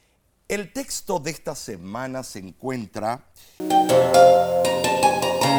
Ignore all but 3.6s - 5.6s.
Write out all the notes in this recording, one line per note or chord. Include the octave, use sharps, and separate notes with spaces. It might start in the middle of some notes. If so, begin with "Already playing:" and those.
Already playing: F#3 D#4
G5
F2 C3
F5
A#5
A5
G#5
A#5
C#3 A#5